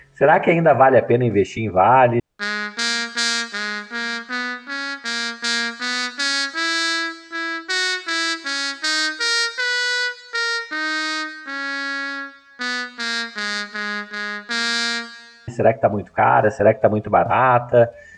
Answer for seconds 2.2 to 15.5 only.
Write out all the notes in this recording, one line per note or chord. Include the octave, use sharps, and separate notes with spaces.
G#3
A#3
A#3
G#3
A#3
B3
C#4
A#3
A#3
B3
C#4
E4
E4
F#4
E4
C#4
D#4
A#4
B4
A#4
D#4
C#4
B3
A#3
G#3
G#3
G#3
A#3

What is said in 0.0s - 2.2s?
Será que ainda vale a pena investir em Vale?